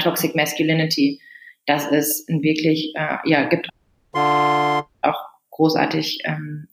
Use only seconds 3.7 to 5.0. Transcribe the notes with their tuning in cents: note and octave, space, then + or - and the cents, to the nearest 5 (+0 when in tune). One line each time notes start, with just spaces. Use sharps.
D3 +0 F4 +0 C6 +0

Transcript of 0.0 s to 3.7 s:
Toxic Masculinity. Das ist ein wirklich, äh, ja, gibt